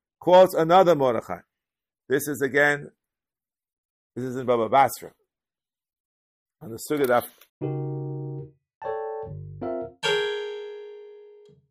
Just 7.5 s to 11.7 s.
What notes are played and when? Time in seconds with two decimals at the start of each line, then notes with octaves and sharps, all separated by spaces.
7.61 C#3 D#4 F#4 G4 A#4
8.82 A4 C#5 D5 G5 A5
9.27 G1
9.62 C4 F4 A#4 E5 F5
10.03 G#4 A#4 C#5 G5 A5